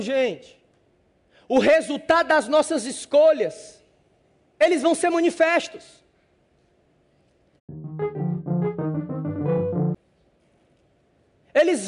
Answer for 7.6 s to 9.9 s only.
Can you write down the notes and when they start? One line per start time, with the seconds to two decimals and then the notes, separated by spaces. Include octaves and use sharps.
7.69 D#2
7.84 D#3
7.99 D#2 G#4
8.15 D3 F3 G4
8.31 D#2
8.46 D3 F3
8.62 F2 G#4
8.79 D#3 D#4
8.93 F2 D4
9.09 D#3 C4
9.25 G2 D4
9.36 D4
9.41 D3
9.46 F3 B4
9.56 G2
9.72 D3 F3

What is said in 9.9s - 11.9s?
Eles